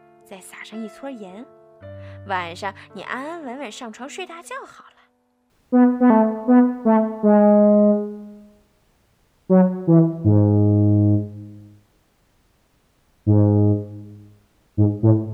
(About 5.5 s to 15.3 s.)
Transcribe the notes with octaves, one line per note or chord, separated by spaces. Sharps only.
B3
B3
A3
B3
A3
G#3
F#3
E3
G#2
G#2
G#2
A2